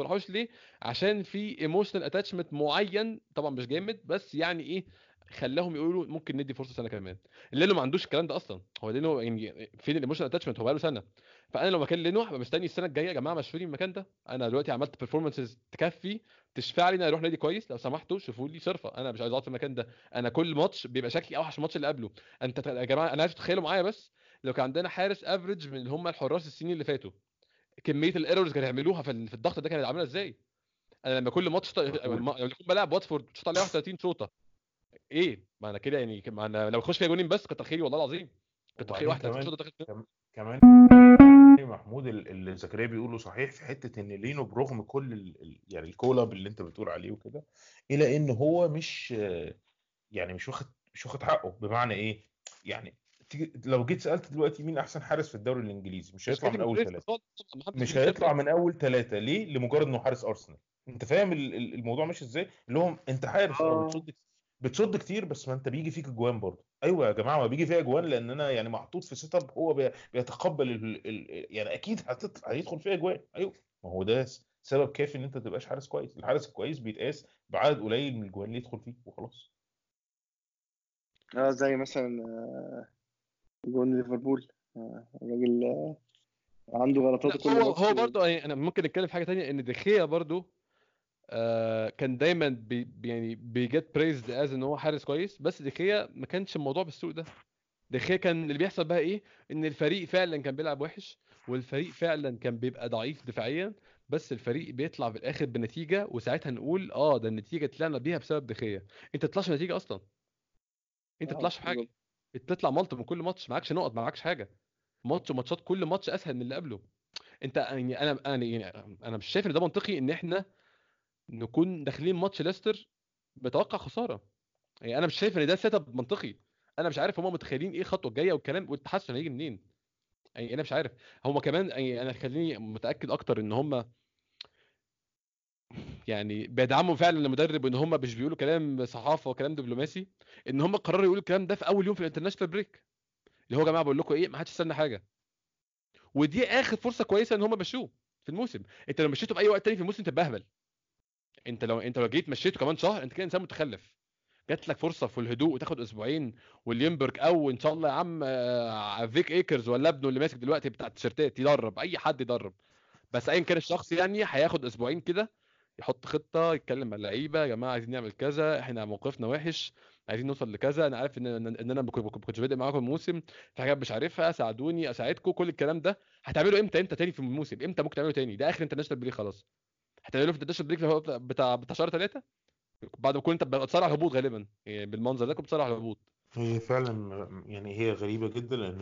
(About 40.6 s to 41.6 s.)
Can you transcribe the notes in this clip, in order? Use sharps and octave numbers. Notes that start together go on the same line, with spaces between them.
B3
B3
C#4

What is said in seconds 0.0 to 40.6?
راحوش ليه؟ عشان في emotional attachment معين طبعا مش جامد بس يعني إيه؟ خلاهم يقولوا ممكن ندي فرصة سنة كمان. لينو ما عندوش الكلام ده أصلا. هو لينو يعني فين ال emotional attachment هو بقاله سنة. فأنا لو مكان لينو هبقى مستني السنة الجاية يا جماعة مشوني المكان ده. أنا دلوقتي عملت performances تكفي. تشفع لي إن أنا أروح نادي كويس. لو سمحتوا شوفوا لي صرفة. أنا مش عايز أقعد في المكان ده. أنا كل ماتش بيبقى شكلي أوحش من الماتش اللي قبله. أنت يا جماعة أنا عايز تتخيلوا معايا بس. لو كان عندنا حارس average من اللي هم الحراس السنين اللي فاتوا. كمية ال errors كانوا يعملوها في ال- في الضغط ده كانت عاملة إزاي؟ أنا لما كل ماتش لما اكون بلعب واتفورد شوط عليها 31 شوطة. إيه ما أنا كده يعني ما أنا لو اخش فيها جونين بس كتر خيري والله العظيم كتر خيري 31 كمان- فيها. كمان